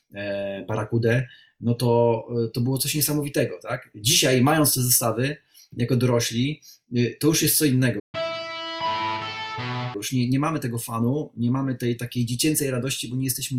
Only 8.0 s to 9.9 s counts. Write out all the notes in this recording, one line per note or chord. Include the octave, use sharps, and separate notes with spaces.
E4 E5
A4 B5
A4
B2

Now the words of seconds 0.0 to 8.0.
e, Barakudę, no to, y, to było coś niesamowitego, tak. Dzisiaj, mając te zestawy, jako dorośli, y, to już jest co innego.